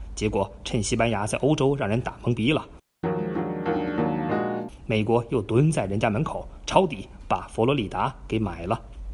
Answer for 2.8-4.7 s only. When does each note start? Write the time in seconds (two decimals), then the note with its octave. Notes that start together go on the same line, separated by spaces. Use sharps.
3.03 D#2 D#3 F3 F#3
3.19 G#3
3.35 D#2 D#3 F#3 D4
3.66 D#2 D#3 F#3
3.76 D4
3.88 D4
3.98 D#2 D#3 F#3 A#3
4.29 A#2 G#3 D#4 F#4